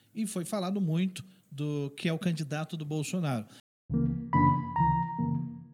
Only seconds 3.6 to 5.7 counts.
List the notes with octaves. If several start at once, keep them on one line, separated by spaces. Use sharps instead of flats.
C#2 C#3 E3 A#3
F#2 C#3 E3 A#3 D4 B5
D2 C#3 E3 A#5
F#2 C#3 E3 A#3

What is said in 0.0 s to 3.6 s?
e foi falado muito do que é o candidato do Bolsonaro.